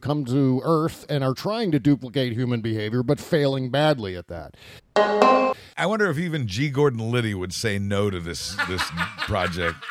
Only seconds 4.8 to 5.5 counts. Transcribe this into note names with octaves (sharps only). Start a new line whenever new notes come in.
G#3
C4